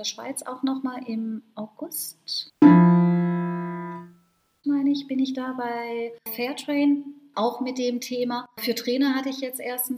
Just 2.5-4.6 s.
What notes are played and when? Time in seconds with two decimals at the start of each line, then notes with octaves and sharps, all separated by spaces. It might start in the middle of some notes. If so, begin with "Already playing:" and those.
2.62 F3 E4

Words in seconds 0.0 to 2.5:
Schweiz auch nochmal im August,